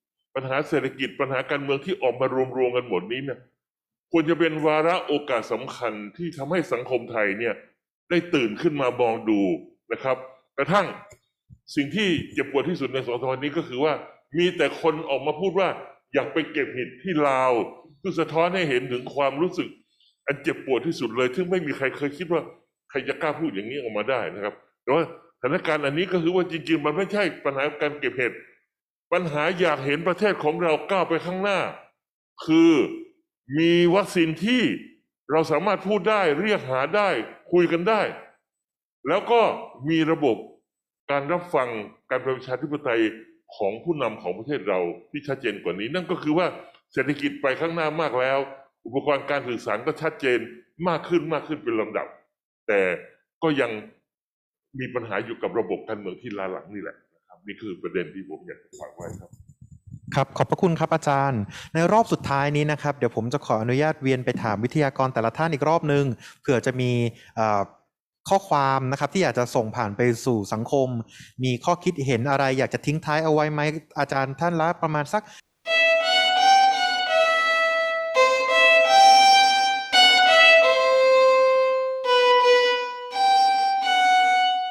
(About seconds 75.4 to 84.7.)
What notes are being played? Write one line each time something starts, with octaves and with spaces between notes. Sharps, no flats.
E5
F#5
G5
F#5
E5
C5
E5
G5
F#5
E5
C5
B4
B4
G5
F#5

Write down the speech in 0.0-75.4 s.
ปัญหาเศรษฐกิจปัญหาการเมืองที่ออกมารวมๆกันหมดนี้เนี่ยควรจะเป็นวาระโอกาสสำคัญที่ทำให้สังคมไทยเนี่ยได้ตื่นขึ้นมามองดูนะครับกระทั่งสิ่งที่เจ็บปวดที่สุดในสองสามวันนี้ก็คือว่ามีแต่คนออกมาพูดว่าอยากไปเก็บเห็ดที่ลาวคือสะท้อนให้เห็นถึงความรู้สึกอันเจ็บปวดที่สุดเลย ซึ่งไม่มีใครเคยคิดว่าใครจะกล้าพูดอย่างนี้ออกมาได้นะครับ แต่ว่าสถานการณ์อันนี้ก็คือว่าจริงๆ มันไม่ใช่ปัญหาการเก็บเห็ดปัญหาอยากเห็นประเทศของเราก้าวไปข้างหน้าคือมีวัคซีนที่เราสามารถพูดได้เรียกหาได้คุยกันได้แล้วก็มีระบบการรับฟังการประชาธิปไตยของผู้นำของประเทศเราที่ชัดเจนกว่านี้ นั่นก็คือว่าเศรษฐกิจไปข้างหน้ามากแล้วอุปกรณ์การสื่อสารก็ชัดเจนมากขึ้นมากขึ้นเป็นลำดับแต่ก็ยังมีปัญหาอยู่กับระบบการเมืองที่ล้าหลังนี่แหละนะครับนี่คือประเด็นที่ผมอยากจะฝากไว้ครับครับขอบพระคุณครับอาจารย์ในรอบสุดท้ายนี้นะครับ เดี๋ยวผมจะขออนุญาตเวียนไปถามวิทยากรแต่ละท่านอีกรอบหนึ่งเผื่อจะมีอ่อข้อความนะครับที่อยากจะส่งผ่านไปสู่สังคมมีข้อคิดเห็นอะไร อยากจะทิ้งท้ายเอาไว้ไหมอาจารย์ท่านละประมาณสัก